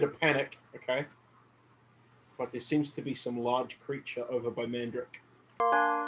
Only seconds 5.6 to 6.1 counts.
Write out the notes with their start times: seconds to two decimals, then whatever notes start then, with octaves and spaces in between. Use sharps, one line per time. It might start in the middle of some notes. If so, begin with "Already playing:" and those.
Already playing: A#3 C6
5.72 D4 G#5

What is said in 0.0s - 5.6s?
to panic, okay? But there seems to be some large creature over by Mandrake.